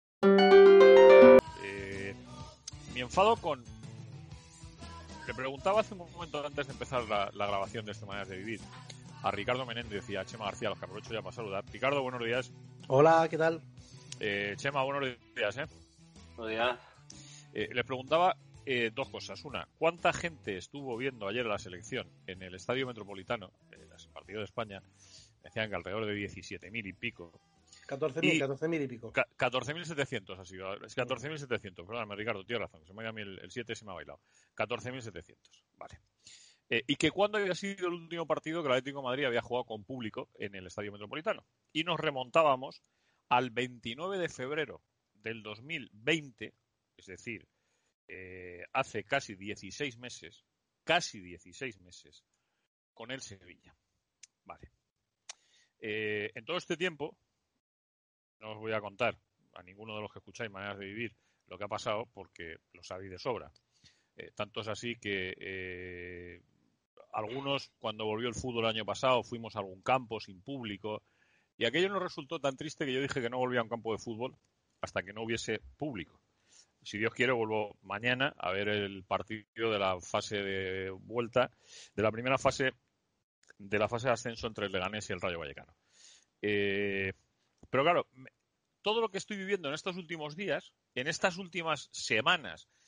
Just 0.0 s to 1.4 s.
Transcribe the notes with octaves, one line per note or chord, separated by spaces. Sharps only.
G3
F#5
G4
F4
C5
A#5
D5
B3